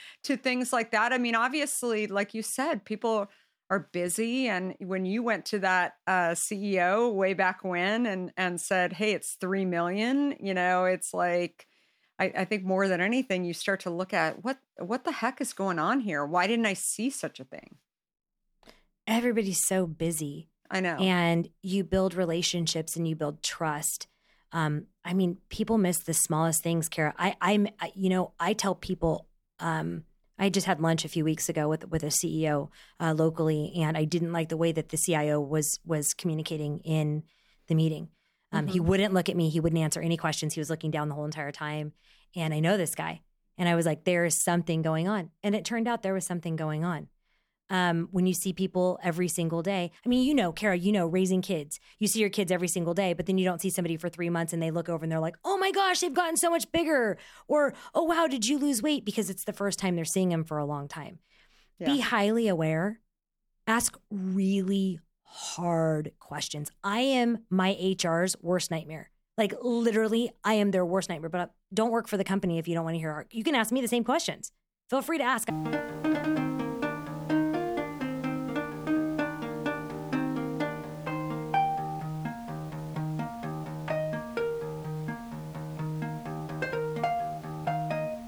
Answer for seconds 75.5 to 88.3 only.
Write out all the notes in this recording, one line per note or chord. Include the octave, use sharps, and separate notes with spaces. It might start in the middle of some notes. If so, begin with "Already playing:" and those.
Already playing: D#3
A#3
D4
D#2
D#4
D#2 D4
D#4
D#3 C4
A#3
D#2 D4
D#2
D#3 D#4
A#3 F4
D#2 D4
D#2 C4
D#3 C4
A#3
D4
D#2
D#4
D#2
D#3 D4
A#3
D#2 D4
D#2
D#3 C4
A#3
D#2 D4
D#2
D#3 C5
A#3
D#2 G5
D#2
D#3
A#3
D#2
D#2
D#3
A#3
D#2
D#2
D#3 D#5
A#3
D#2 A#4
D#2
D#3
A#3
D#2
D#2
D#3
A#3
D#2
D#2
C5
D#3 A#4
A#3
F5
D#2
D#2
D#3 F5
A#3 D#5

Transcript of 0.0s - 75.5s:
to things like that? I mean, obviously, like you said, people are busy and when you went to that uh, ceo way back when and and said hey it's three million you know it's like I, I think more than anything you start to look at what what the heck is going on here why didn't i see such a thing Everybody's so busy. i know and you build relationships and you build trust. Um, I mean, people miss the smallest things, Kara. I, I'm, I, you know, I tell people. Um, I just had lunch a few weeks ago with with a CEO uh, locally, and I didn't like the way that the CIO was was communicating in the meeting. Um, He wouldn't look at me. He wouldn't answer any questions. He was looking down the whole entire time. And I know this guy, and I was like, "There is something going on." And it turned out there was something going on um, when you see people every single day. I mean, you know, Kara, you know, raising kids. You see your kids every single day, but then you don't see somebody for three months and they look over and they're like, oh my gosh, they've gotten so much bigger. Or, oh wow, did you lose weight? Because it's the first time they're seeing them for a long time. Be highly aware. Ask really hard questions. I am my HR's worst nightmare. Like literally, I am their worst nightmare. But uh, don't work for the company if you don't want to hear. Our, you can ask me the same questions. Feel free to ask.